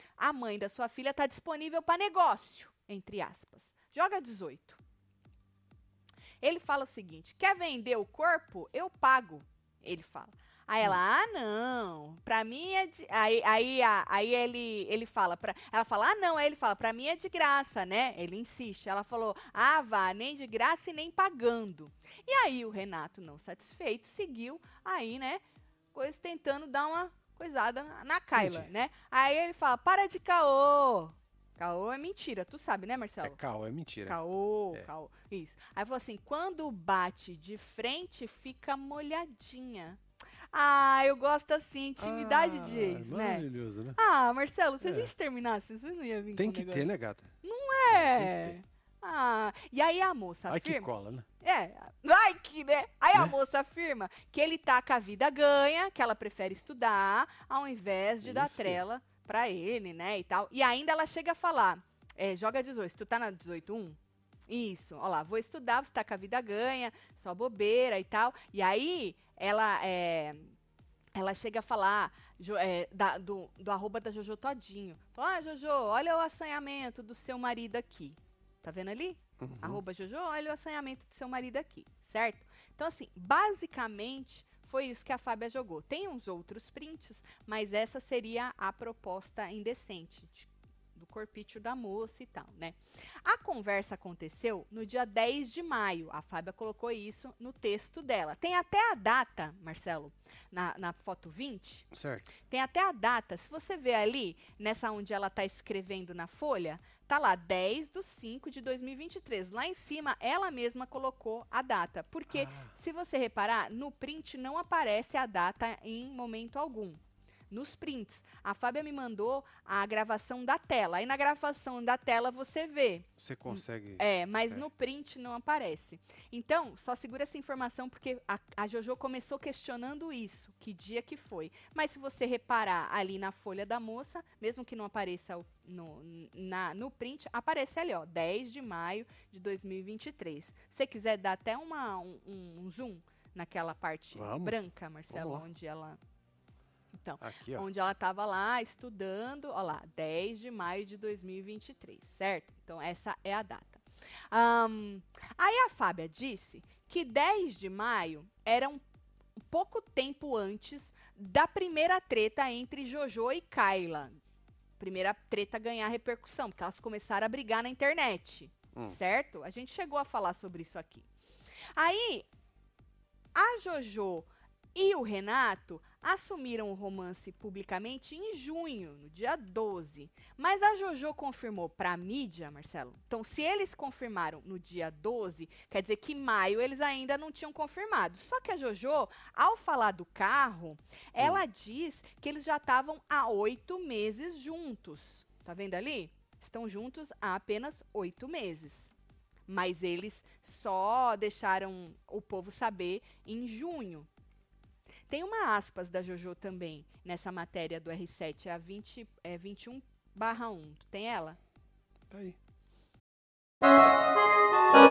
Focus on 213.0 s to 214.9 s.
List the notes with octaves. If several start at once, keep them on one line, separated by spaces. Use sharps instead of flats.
C#4 C#5 D#5 E5 F#5 C6
D#5
G#4 C6
D#5
F#4 A5
G#3 C#4 A#4 B4 D5 G#5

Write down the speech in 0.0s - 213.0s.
a mãe da sua filha tá disponível pra negócio, entre aspas. Joga 18. Ele fala o seguinte: quer vender o corpo? Eu pago. Ele fala. Aí ela, ah, não, pra mim é de. Aí, aí, aí ele, ele fala, pra... ela fala, ah, não. Aí ele fala, pra mim é de graça, né? Ele insiste. Ela falou, ah, vá, nem de graça e nem pagando. E aí o Renato, não satisfeito, seguiu aí, né? Coisa tentando dar uma coisada na, na Kyla, Entendi. né? Aí ele fala, para de caô. Caô é mentira, tu sabe, né, É Marcelo? caô, é mentira. Caô, É. caô. Isso. Aí falou assim: quando bate de frente, fica molhadinha. Ah, eu gosto assim, intimidade Ah, de ex, né? Maravilhoso, né? Ah, Marcelo, se a É. gente terminasse, você não ia vir Tem que um ter, negócio. né, gata? É. e aí a moça Ai que afirma. cola, né? É, vai que, né? Aí a Né? moça afirma que ele tá com a vida ganha, que ela prefere estudar, ao invés de dar Isso. trela pra ele, né, e tal. E ainda ela chega a falar, é, joga 18, tu tá na 18.1? Isso, ó lá, vou estudar, você tá com a vida ganha, só bobeira e tal. E aí, ela, é, ela chega a falar jo- é, da- do, do arroba da Jojo Todinho. Fala, ah, Jojo, olha o assanhamento do seu marido aqui. Tá vendo ali? Uhum. Arroba Jojo, olha o assanhamento do seu marido aqui, certo? Então, assim, basicamente foi isso que a Fábia jogou. Tem uns outros prints, mas essa seria a proposta indecente. de- do corpício da moça e tal, né? A conversa aconteceu no dia 10 de maio. A Fábia colocou isso no texto dela. Tem até a data, Marcelo, na, na foto 20. Certo. Tem até a data. Se você ver ali, nessa onde ela tá escrevendo na folha, tá lá 10 de 5 de 2023. Lá em cima, ela mesma colocou a data. Porque, Ah. se você reparar, no print não aparece a data em momento algum. Nos prints. A Fábia me mandou a gravação da tela. Aí na gravação da tela você vê. Você consegue. É, mas É. no print não aparece. Então, só segura essa informação porque a, a Jojo começou questionando isso, que dia que foi. Mas se você reparar ali na folha da moça, mesmo que não apareça o- no, na, no print, aparece ali, ó, 10 de maio de 2023. Se você quiser dar até uma, um, um zoom naquela parte Vamos. branca, Marcelo, onde ela... Então, Aqui, onde ela estava lá estudando, ó lá, 10 de maio de 2023, certo? Então, essa é a data. Ahn, aí a Fábia disse que 10 de maio era um pouco tempo antes da primeira treta entre Jojo e Kyla. primeira treta ganhar repercussão, porque elas começaram a brigar na internet, Hum. certo? A gente chegou a falar sobre isso aqui. Aí, a Jojo e o Renato assumiram o romance publicamente em junho, no dia 12. Mas a Jojo confirmou para a mídia, Marcelo. Então, se eles confirmaram no dia 12, quer dizer que maio eles ainda não tinham confirmado. Só que a Jojo, ao falar do carro, ela diz que eles já estavam há oito meses juntos. Tá vendo ali? Estão juntos há apenas oito meses. Mas eles só deixaram o povo saber em junho. Tem uma aspas da Jojo também nessa matéria do R7, é a 20, é 21 barra 1. Tu tem ela? Tá aí.